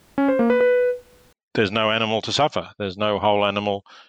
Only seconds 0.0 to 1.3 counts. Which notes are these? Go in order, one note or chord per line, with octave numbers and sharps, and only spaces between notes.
C#4
C5
A#3
B4
B4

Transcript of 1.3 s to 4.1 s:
there's no animal to suffer. There's no whole animal